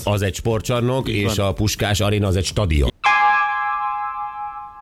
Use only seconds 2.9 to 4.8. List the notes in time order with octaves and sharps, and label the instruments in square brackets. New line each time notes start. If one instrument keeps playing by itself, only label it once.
[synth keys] G#5 C6 D6 E6